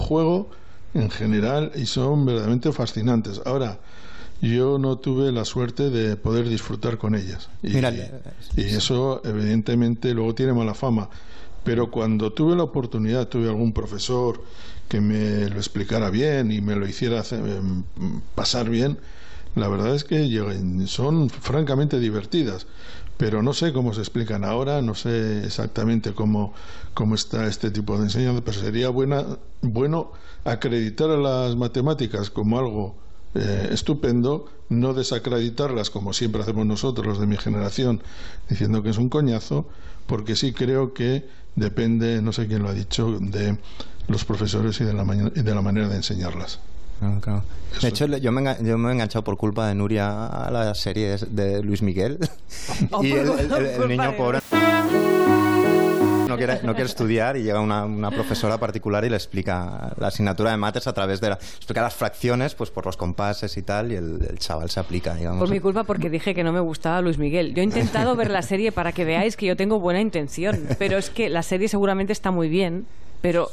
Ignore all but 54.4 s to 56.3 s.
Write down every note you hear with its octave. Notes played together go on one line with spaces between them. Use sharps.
G#2 E4
E3 G#3 F#4
G#2
E3 G#3
G#2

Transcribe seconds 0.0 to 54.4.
juego en general y son verdaderamente fascinantes. Ahora, yo no tuve la suerte de poder disfrutar con ellas. Y, Mira, y eso evidentemente luego tiene mala fama. Pero cuando tuve la oportunidad, tuve algún profesor que me lo explicara bien y me lo hiciera em, pasar bien, la verdad es que son francamente divertidas, pero no sé cómo se explican ahora, no sé exactamente cómo, cómo está este tipo de enseñanza, pero sería buena, bueno acreditar a las matemáticas como algo eh, estupendo, no desacreditarlas como siempre hacemos nosotros, los de mi generación, diciendo que es un coñazo, porque sí creo que depende, no sé quién lo ha dicho, de los profesores y de la, y de la manera de enseñarlas. Claro, claro. De hecho, yo me, yo me he enganchado por culpa de Nuria a la serie de Luis Miguel. Oh, y por el, el- el- el niño pobre